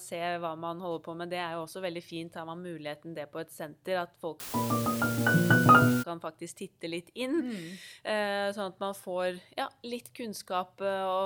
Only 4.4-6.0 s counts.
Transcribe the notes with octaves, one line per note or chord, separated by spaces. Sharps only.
A#2 B5
A#2 D6
A#2 D#6
A#2 F6
A#2
F#6
F3
B2 F#6
B2 D#6
F6
B2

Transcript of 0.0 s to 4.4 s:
se hva man holder på med. Det er jo også veldig fint, har man muligheten det på et senter, at folk